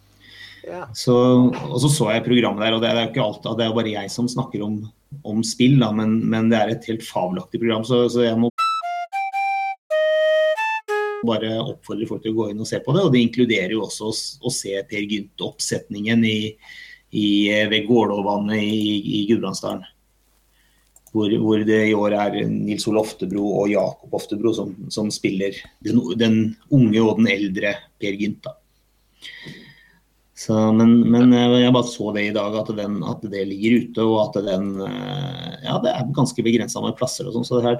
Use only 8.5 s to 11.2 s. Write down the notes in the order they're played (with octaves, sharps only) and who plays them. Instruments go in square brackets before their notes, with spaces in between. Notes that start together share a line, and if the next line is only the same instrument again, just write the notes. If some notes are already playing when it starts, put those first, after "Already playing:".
[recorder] E6
F5
G5
G5
D#5
A5
G#4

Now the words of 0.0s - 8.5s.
Ja. Så, og så så jeg programmet der, og det er jo ikke alt, det er jo bare jeg som snakker om, om spill, da, men, men det er et helt fabelaktig program, så, så jeg må